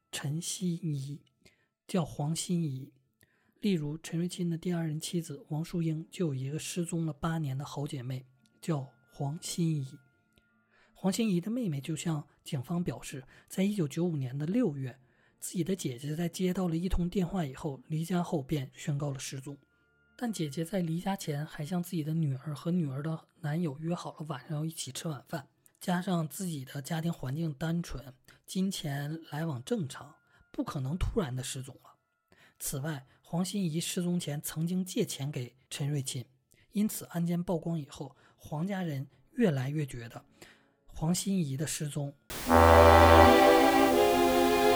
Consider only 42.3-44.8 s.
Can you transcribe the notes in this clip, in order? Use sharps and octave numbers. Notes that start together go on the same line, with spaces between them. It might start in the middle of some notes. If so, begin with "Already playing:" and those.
E2 C#4 E4 G4 B4 D5
C4 F4 G#4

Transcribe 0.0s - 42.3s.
陈希怡，叫黄心怡。例如，陈瑞清的第二任妻子王淑英就有一个失踪了八年的好姐妹，叫黄心怡。黄心怡的妹妹就向警方表示，在一九九五年的六月，自己的姐姐在接到了一通电话以后，离家后便宣告了失踪。但姐姐在离家前还向自己的女儿和女儿的男友约好了晚上要一起吃晚饭。加上自己的家庭环境单纯，金钱来往正常，不可能突然的失踪了。此外，黄心怡失踪前曾经借钱给陈瑞钦，因此案件曝光以后，黄家人越来越觉得。黄心怡的失踪